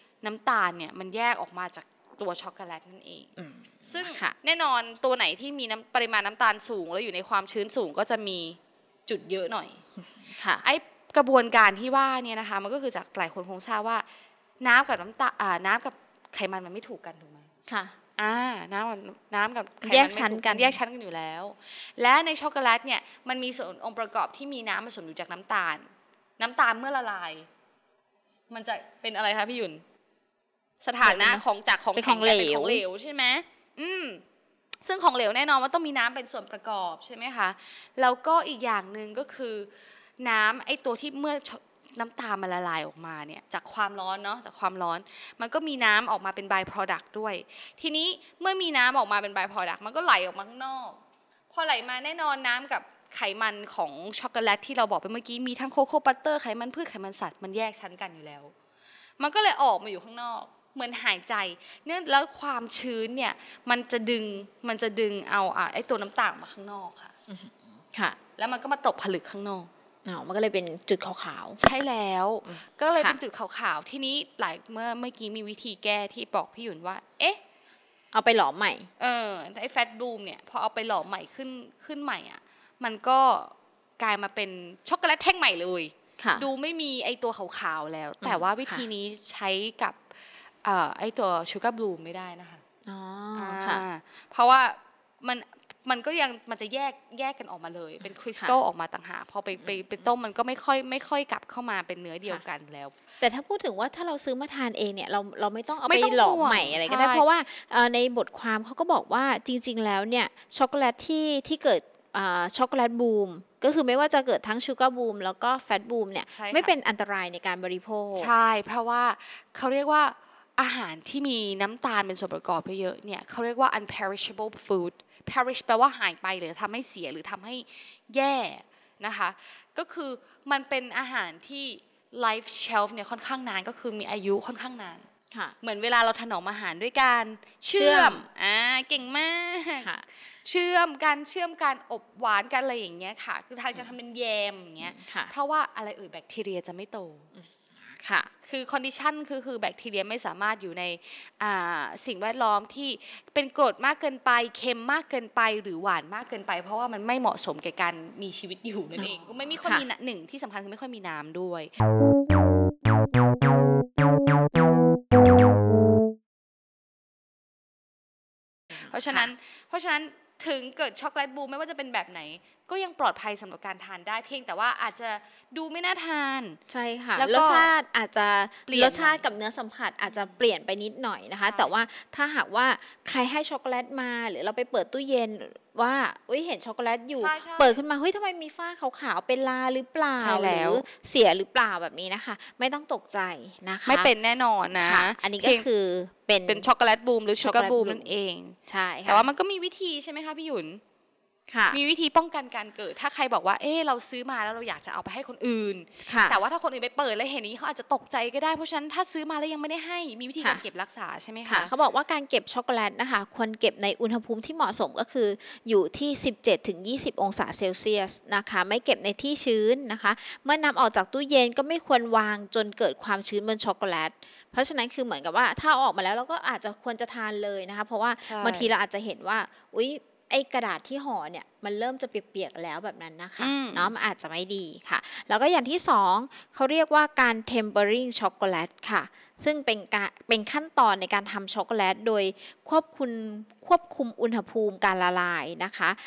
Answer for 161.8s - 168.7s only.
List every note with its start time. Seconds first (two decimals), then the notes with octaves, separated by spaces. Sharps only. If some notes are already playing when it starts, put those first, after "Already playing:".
Already playing: A2
162.00 C#4
162.29 F#2 D4
162.85 A2 C#4
163.14 B2 B3
163.42 C#3 B3
163.98 D3 C#4
164.27 D3
164.55 E3 B3
165.11 G#2 B3
165.25 F#2
165.39 G#2
165.68 A3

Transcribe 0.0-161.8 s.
น้ำตาลเนี่ยมันแยกออกมาจากตัวช็อกโกแลตนั่นเองอืมซึ่งค่ะแน่นอนตัวไหนที่มีน้ำปริมาณน้ำตาลสูง แล้วอยู่ในความชื้นสูงก็จะมีจุดเยอะหน่อยค่ะไอ้กระบวนการที่ว่าเนี่ยนะคะมันก็คือจากหลายคนคงทราบว่าน้ำกับน้ำตาอ่าน้ำกับไขมันมันไม่ถูกกันถูกไหมค่ะอ่าน้ำกับน้ำกับไขมันแยกชั้นไม่ถูกันแยกชั้นกันอยู่แล้วและในช็อกโกแลตเนี่ยมันมีส่วนองค์ประกอบที่มีน้ำผสมอยู่จากน้ำตาลน้ำตาลเมื่อละลายมันจะเป็นอะไรคะพี่หยุนสถานะของจากของเป็นของแข็กลายเหลวเป็นของเหลวใช่ไหมอืมซึ่งของเหลวแน่นอนว่าต้องมีน้ำเป็นส่วนประกอบใช่ไหมคะแล้วก็อีกอย่างหนึ่งก็คือน้ำไอ้ตัวที่เมื่อน้ำตาลมันละลายออกมาเนี่ยจากความร้อนเนาะจากความร้อน มันก็มีน้ำออกมาเป็น by product ด้วย ทีนี้ เมื่อมีน้ำออกมาเป็น by product มันก็ไหลออกมาข้างนอก พอไหลมาแน่นอนน้ำกับ ไขมันของช็อกโกแลตที่เราบอกไปเมื่อกี้มีทั้ง cocoa butter ไขมันพืชไขมันสัตว์มันแยกชั้นกันอยู่แล้ว มันก็เลยออกมาอยู่ข้างนอก เหมือนหายใจเนื่องแล้วความชื้นเนี่ยมันจะดึงมันจะดึงเอาอะไอ้ตัวน้ำตาลมาข้างนอกค่ะค่ะ แล้วมันก็มาตกผลึกข้างนอกอ๋อมันก็เลยเป็นจุดขาวใช่แล้วก็เลยค่ะเป็นจุดขาวๆ ทีนี้หลายเมื่อเมื่อกี้มีวิธีแก้ที่บอกพี่หยุนว่า เอ๊ะๆเอาไปหลอมใหม่ เออไอ้แฟตบูมเนี่ยพอเอาไปหล่อใหม่ขึ้นขึ้นใหม่อะมันก็กลายมาเป็นช็อกโกแลตแท่งใหม่เลยค่ะดูไม่มีไอตัวขาวๆแล้ว แต่อืมว่าวิค่ะธีนี้ใช้กับเอ่อไอตัวชูการ์บลูมไม่ได้นะคะอ๋ออ่าค่ะเพราะว่ามันมันก็ยังมันจะแยกแยกกันออกมาเลย เป็นคริสตัลออกมาต่างหากพอไปไปไปต้มมันก็ไม่ค่อยไม่ค่อยกลับเข้ามาเป็นเนื้อเดียวกันแล้วแต่ถ้าพูดถึงว่าถ้าเราซื้อมาทานเองเนี่ยเราเราไม่ต้องเอาไม่ไปต้องหลอกห่วงใหม่อะไรก็ได้ใช่เพราะว่าเอ่อในบทความเขาก็บอกว่าจริง ๆ แล้วเนี่ยช็อกโกแลตที่ที่เกิดอ่าช็อกโกแลตบูมก็คือไม่ว่าจะเกิดทั้งชูการ์บูมแล้วก็แฟตบูมเนี่ยใช่ค่ะไม่เป็นอันตรายในการบริโภค ใช่ เพราะว่าเขาเรียกว่า อาหารที่มีน้ำตาลเป็นส่วนประกอบเยอะๆเนี่ยเขาเรียกว่า unperishable food perish แปลว่าหายไปหรือทำให้เสียหรือทำให้ แย่นะคะก็คือมันเป็นอาหารที่ life shelf เนี่ยค่อนข้างนานก็คือมีอายุค่อนข้างนาน ค่ะเหมือนเวลาเราถนอมอาหารด้วยการเชื่เชื่ออมมอ่าเก่งมากค่ะเชื่อมกันเชื่อมกันอบหวานกันอะไรอย่างเงี้ยค่ะ คือทานกันทำเป็นแยมอย่างเงี้ยค่ะเพราะว่าอะไรเอ่ยแบคทีเรียจะไม่โต ค่ะ คือ condition คือคือแบคทีเรียไม่สามารถอยู่ใน อ่าสิ่งแวดล้อมที่เป็นกรดมากเกินไป เค็มมากเกินไป หรือหวานมากเกินไป เพราะว่ามันไม่เหมาะสมแก่การมีชีวิตอยู่นั่นเองก็ไม่มีค่อยค่ะมีน้ำหนึ่งที่สำคัญคือไม่ค่อยมีน้ำด้วย